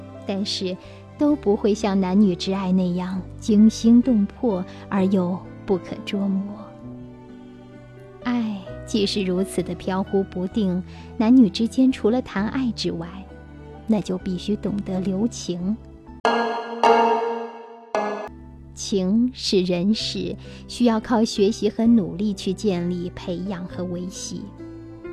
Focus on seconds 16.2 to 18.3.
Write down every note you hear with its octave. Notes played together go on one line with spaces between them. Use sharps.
A#3 A#4
A#3 A4 A#5
G#3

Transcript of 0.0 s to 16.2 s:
但是都不会像男女之爱那样惊心动魄而又不可捉摸。爱既是如此的飘忽不定，男女之间除了谈爱之外，那就必须懂得留情，